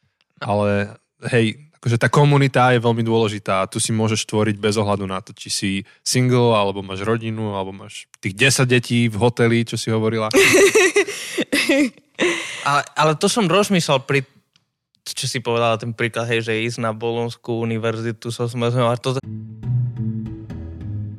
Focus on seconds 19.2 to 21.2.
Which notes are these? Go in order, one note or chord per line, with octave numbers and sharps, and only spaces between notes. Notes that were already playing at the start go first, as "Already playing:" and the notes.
A2
B2 D3
A2
E4
E2
G#2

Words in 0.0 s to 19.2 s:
Ale hej, akože tá komunita je veľmi dôležitá tu si môžeš tvoriť bez ohľadu na to, či si single, alebo máš rodinu, alebo máš tých 10 detí v hoteli, čo si hovorila. ale, ale to som rozmyslel pri čo si povedala ten príklad, hej, že ísť na Bolonskú univerzitu so smrznou a toto